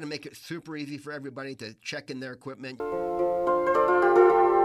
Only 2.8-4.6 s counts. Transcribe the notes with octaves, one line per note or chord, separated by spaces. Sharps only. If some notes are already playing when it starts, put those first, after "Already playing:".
Already playing: D4 F4 A4
F3
F3
D4 C5 F5
C5
D4 A4 D5
F4
F4 G4
F4 A4
G3 F4